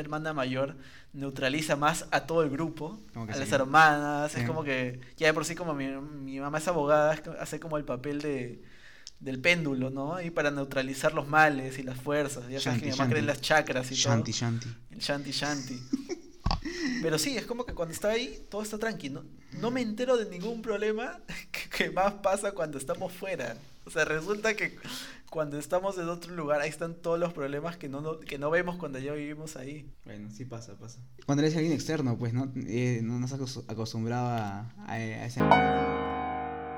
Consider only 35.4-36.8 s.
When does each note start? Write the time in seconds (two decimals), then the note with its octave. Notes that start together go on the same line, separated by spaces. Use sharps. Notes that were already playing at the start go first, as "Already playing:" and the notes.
Already playing: D#2 D#3 G#3 C4
35.51 F#5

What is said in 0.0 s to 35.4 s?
hermana mayor, neutraliza más a todo el grupo, a las hermanas, es como que ya de por sí como mi, mi mamá es abogada, hace como el papel de del péndulo, ¿no? Y para neutralizar los males y las fuerzas, ya sabes que mi Shanti, mamá cree en shanti. las chakras y Shanti, todo. shanti. El shanti shanti. Pero sí, es como que cuando está ahí, todo está tranquilo. No me entero de ningún problema que, que más pasa cuando estamos fuera. O sea, resulta que cuando estamos en otro lugar, ahí están todos los problemas que no, no- que no vemos cuando ya vivimos ahí. Bueno, sí pasa, pasa. Cuando eres alguien externo, pues no, Eh, no nos acos- acostumbrado a, a- a ese